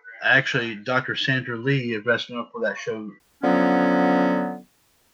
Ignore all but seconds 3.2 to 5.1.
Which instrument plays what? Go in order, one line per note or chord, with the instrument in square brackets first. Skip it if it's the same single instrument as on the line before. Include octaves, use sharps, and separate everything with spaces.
[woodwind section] D3 F3 F#3 B3 C#4